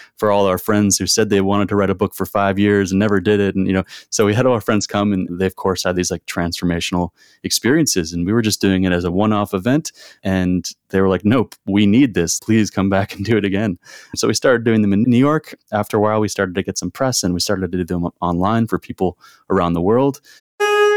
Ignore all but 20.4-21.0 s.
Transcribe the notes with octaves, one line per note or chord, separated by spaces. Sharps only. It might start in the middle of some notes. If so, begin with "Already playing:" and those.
G#4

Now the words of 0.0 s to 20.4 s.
for all our friends who said they wanted to write a book for five years and never did it. And, you know, so we had all our friends come and they, of course, had these like transformational experiences. And we were just doing it as a one off event. And they were like, nope, we need this. Please come back and do it again. So we started doing them in New York. After a while, we started to get some press and we started to do them online for people around the world.